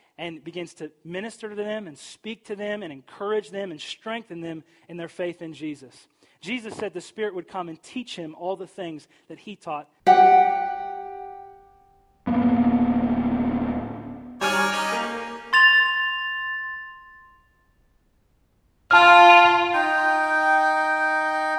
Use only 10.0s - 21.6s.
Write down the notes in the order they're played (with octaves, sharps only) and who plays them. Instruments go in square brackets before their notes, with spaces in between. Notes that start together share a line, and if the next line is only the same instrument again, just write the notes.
[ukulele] G4 F#5
[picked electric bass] D1 G2 A#3 B3
[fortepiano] G3 G#5 F6 [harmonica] C#5 D5
[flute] A#5
[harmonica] C#4 D#4
[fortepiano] A#3
[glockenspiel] C6 A6 F7
[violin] F4 [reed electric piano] A5 F6
[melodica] D#4 G5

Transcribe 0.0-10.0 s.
and begins to minister to them and speak to them and encourage them and strengthen them in their faith in Jesus. Jesus said the Spirit would come and teach him all the things that he taught